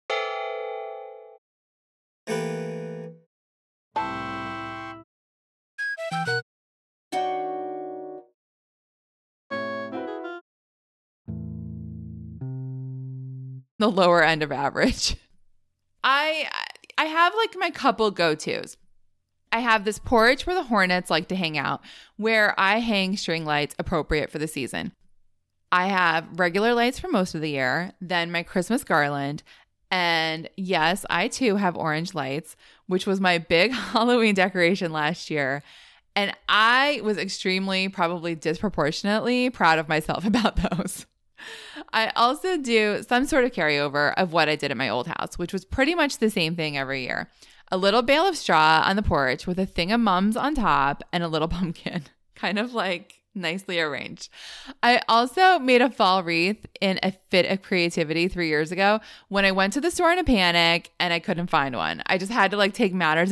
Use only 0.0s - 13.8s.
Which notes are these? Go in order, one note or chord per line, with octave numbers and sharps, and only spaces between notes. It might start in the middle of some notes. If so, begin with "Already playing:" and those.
A4 B4 C5 E5 G5 G#5
E3 A3 A#3 G4 B4
C2 A2 E4 B4 G5 A5 C6 C#6
G#6
E5
E3 G5 E6 G6
B2 A#4 F#5 F#6
D#3 D4 F#4 C#5 G5
A2 C3 C#5
C4 E4 F#4 B4
G#4
F4
E2 A2
C3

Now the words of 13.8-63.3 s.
the lower end of average. I I have like my couple go-tos. I have this porch where the hornets like to hang out, where I hang string lights appropriate for the season. I have regular lights for most of the year, then my Christmas garland, and yes, I too have orange lights, which was my big Halloween decoration last year. And I was extremely, probably disproportionately proud of myself about those. I also do some sort of carryover of what I did at my old house, which was pretty much the same thing every year. A little bale of straw on the porch with a thing of mums on top and a little pumpkin, kind of like nicely arranged. I also made a fall wreath in a fit of creativity three years ago when I went to the store in a panic and I couldn't find one. I just had to like take matters